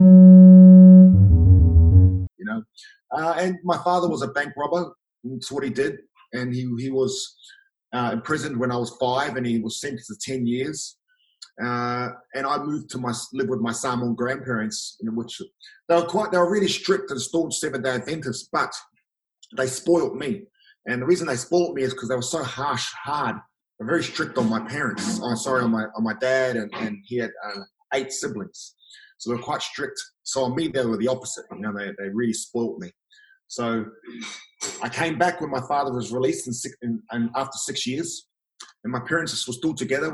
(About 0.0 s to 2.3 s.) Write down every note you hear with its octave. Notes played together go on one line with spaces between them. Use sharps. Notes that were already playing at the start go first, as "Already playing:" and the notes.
Already playing: F#3
G2
E2
F#2
E2
E2
F#2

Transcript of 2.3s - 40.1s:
You know, uh, and my father was a bank robber. That's what he did and he he was uh, imprisoned when I was five, and he was sentenced to ten years. Uh, and I moved to my live with my Samoan grandparents, in which they were quite they were really strict and staunch Seventh Day Adventists, but they spoiled me. And the reason they spoiled me is because they were so harsh, hard, they're very strict on my parents. Oh, sorry, on my on my dad, and, and he had uh, eight siblings, so they were quite strict. So on me, they were the opposite. You know, they they really spoiled me. So I came back when my father was released in six, and after six years. And my parents were still together.